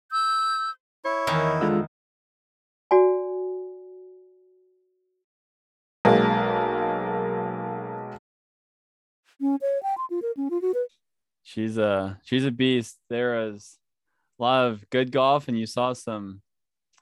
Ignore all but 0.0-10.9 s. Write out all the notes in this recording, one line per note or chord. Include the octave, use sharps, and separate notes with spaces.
E6 G6
E4 C#5
E2 D#3 A#5
D3 G#3 F4 E6
F#4 D5 G#5
B1 G#3 A#3
C#4
C#5
G5
C6
F4
A#4
C#4
F4
F#4
B4